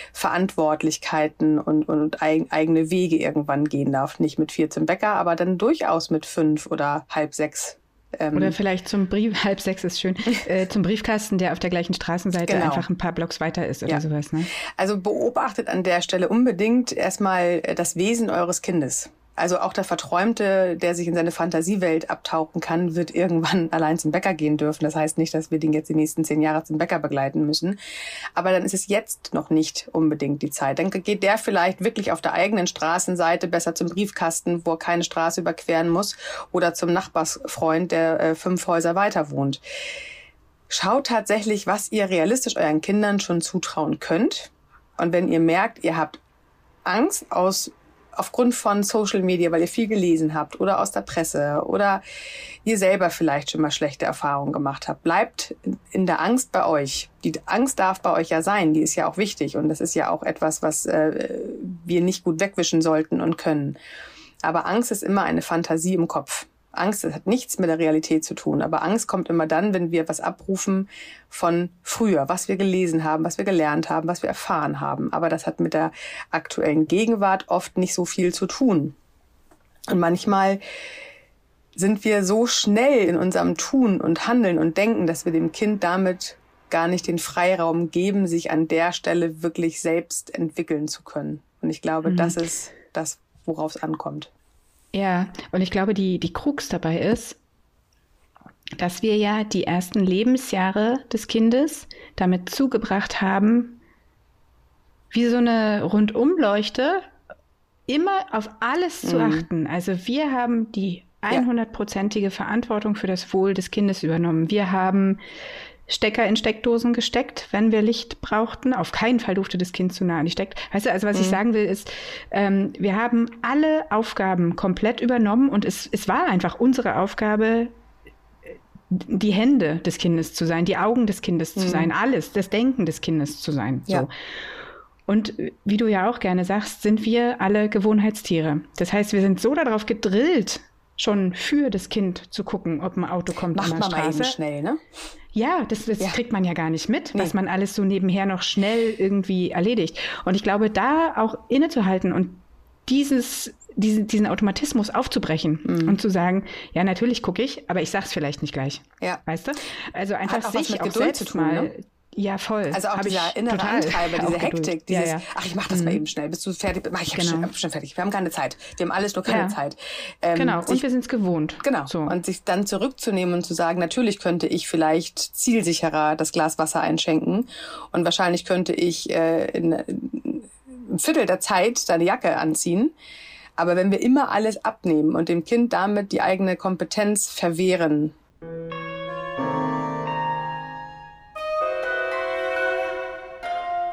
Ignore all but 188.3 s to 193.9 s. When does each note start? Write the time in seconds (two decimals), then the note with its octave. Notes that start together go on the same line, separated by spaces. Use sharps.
188.42 E3
188.72 C#5
189.07 F4
189.37 C3 D#3 A3 A#3 C4 D5
190.07 G#5 A#5
191.36 D#5
191.61 E4 F#4 C5
191.83 B4 D#5 F#5
192.11 B5 C6
192.56 F#6
193.43 F4 D#5 F5